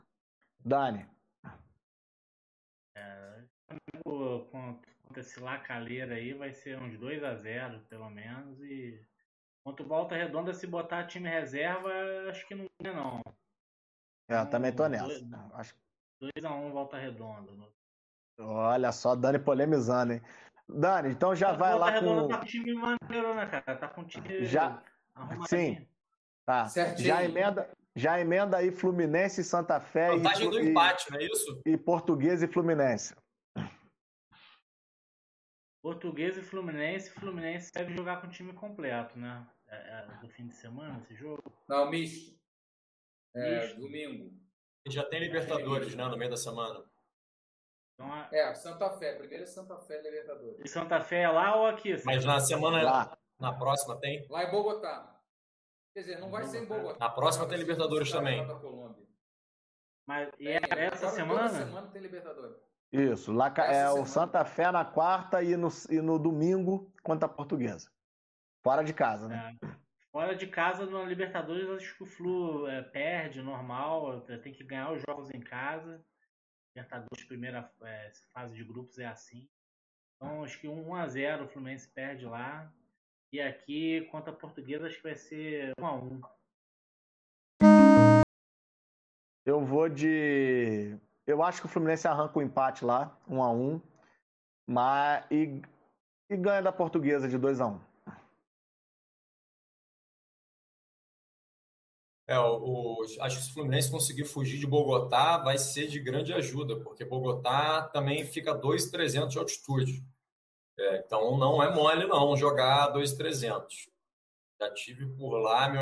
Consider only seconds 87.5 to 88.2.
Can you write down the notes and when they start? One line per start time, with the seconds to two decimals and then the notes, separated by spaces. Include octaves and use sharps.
87.61 G#3 D#4
87.79 C#4
87.97 A#2